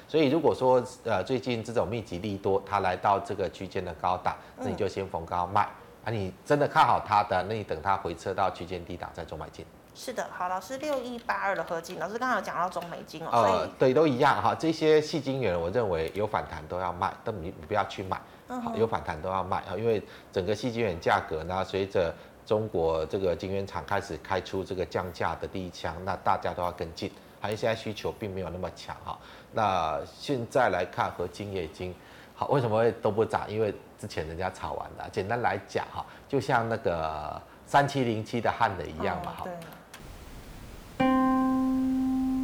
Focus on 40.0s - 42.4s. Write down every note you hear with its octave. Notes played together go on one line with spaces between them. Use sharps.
C4